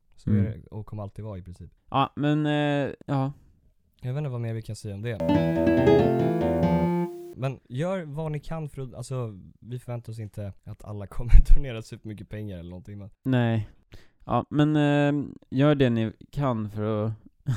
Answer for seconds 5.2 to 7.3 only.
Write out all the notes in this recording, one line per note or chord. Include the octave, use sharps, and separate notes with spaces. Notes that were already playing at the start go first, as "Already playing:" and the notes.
Already playing: E2
D4
E3 E4
E2
E4
C3
G#4
A3 F4
E3
E2
F3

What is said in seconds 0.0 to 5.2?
Så Mm. är det, och kommer alltid vara i princip. Ja, men eh, ja. Jag vet inte vad mer vi kan säga om det.